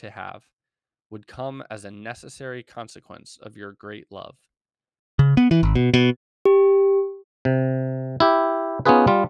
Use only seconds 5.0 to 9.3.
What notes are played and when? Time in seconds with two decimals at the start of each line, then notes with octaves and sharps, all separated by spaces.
5.19 C#3
5.37 B3
5.51 E3
5.63 G#1
5.75 B2
5.94 B2
6.45 G4
7.45 C3
8.20 E4 G4
8.86 B3 C#4 D#4 F4 G#4 B4
9.07 G3 F4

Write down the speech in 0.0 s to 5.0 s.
to have, would come as a necessary consequence of your great love.